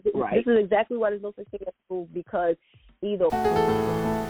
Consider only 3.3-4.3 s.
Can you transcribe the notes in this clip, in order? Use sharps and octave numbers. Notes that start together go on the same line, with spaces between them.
A3 F#4
G#4
E3
A4
A2 A4
E3
A3